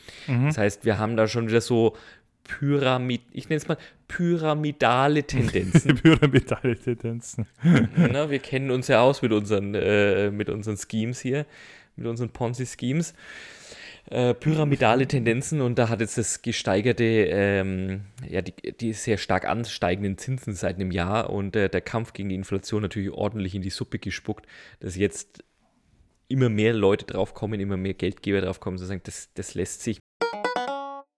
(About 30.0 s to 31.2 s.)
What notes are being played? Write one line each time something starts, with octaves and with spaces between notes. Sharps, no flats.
A#4
G#3
B4
B3
C#4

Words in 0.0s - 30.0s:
Mhm. Das heißt, wir haben da schon wieder so Pyramid, ich nenne es mal pyramidale Tendenzen. pyramidale Tendenzen. Na, wir kennen uns ja aus mit unseren, äh, mit unseren Schemes hier, mit unseren Ponzi-Schemes äh, pyramidale Tendenzen und da hat jetzt das gesteigerte, ähm, ja, die, die sehr stark ansteigenden Zinsen seit einem Jahr und äh, der Kampf gegen die Inflation natürlich ordentlich in die Suppe gespuckt, dass jetzt immer mehr Leute draufkommen, immer mehr Geldgeber draufkommen, zu sagen, das, das lässt sich